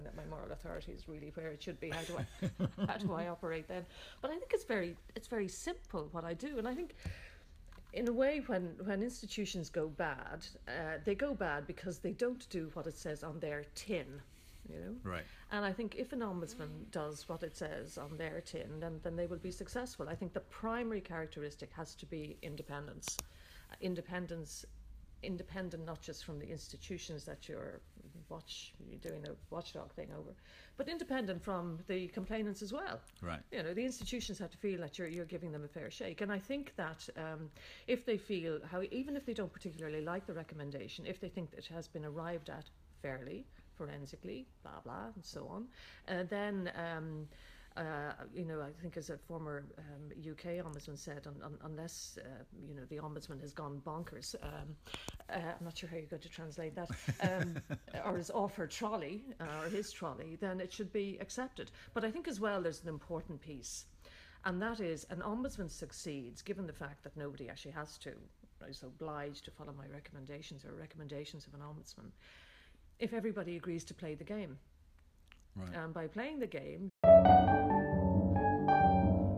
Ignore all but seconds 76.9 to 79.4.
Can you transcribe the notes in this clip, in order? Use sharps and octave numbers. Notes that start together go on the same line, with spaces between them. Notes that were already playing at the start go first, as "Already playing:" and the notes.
F#2 E5
G1 F#5
D3 G5
G3 A5
F#2
G1
D3 G#5
G3
G5
F#2
G1